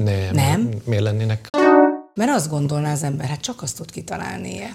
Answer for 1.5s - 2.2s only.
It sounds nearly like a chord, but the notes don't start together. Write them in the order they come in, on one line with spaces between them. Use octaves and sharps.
D4 F#4 D#4